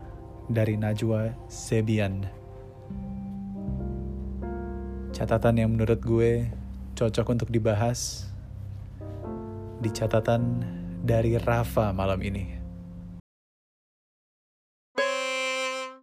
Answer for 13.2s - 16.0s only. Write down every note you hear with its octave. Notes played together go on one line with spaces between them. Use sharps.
C4 C#5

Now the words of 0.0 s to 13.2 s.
dari Najwa Sebian. Catatan yang menurut gue cocok untuk dibahas di catatan dari Rafa malam ini.